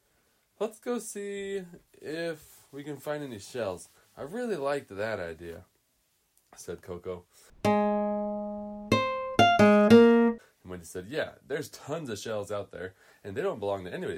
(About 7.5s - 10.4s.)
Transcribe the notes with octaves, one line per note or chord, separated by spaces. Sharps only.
G#3
C5
F5
G#3
A#3